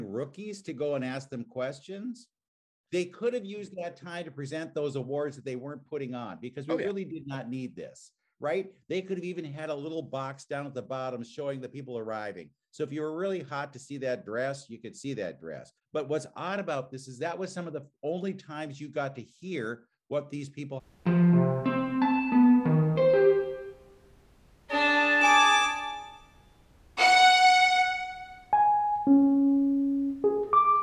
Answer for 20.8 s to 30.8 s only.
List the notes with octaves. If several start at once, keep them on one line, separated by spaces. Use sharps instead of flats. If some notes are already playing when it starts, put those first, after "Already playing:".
F3
C3
C4
A5
B3
D#3
C5
G4
D4 G#4 A5
G#5 D6
F#5
G#5
C#4
G#4
D6